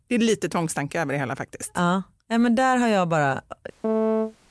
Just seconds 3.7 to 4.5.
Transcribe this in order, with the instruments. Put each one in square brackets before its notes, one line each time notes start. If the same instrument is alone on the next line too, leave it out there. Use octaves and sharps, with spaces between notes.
[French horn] A3